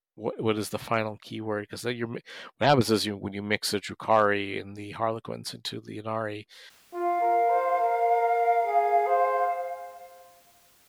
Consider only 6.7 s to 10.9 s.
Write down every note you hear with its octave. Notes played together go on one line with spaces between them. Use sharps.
F4 F5
A#4
C5
A#4
A#4
G#4
C5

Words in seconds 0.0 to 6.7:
what what is the final keyword because you're what happens is you when you mix the Drukhari and the Harlequins into the Ynnari,